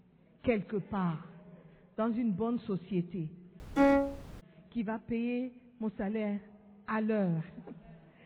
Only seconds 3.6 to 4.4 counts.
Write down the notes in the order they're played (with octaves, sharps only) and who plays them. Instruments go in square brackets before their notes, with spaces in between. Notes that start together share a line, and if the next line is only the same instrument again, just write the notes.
[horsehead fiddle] C#4